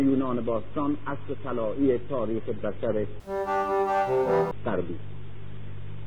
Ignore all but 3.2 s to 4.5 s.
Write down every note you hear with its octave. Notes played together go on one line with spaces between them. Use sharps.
G3
D4 G4
G3
D4 G4
C3
E3 G3 B3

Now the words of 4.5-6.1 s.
غربی.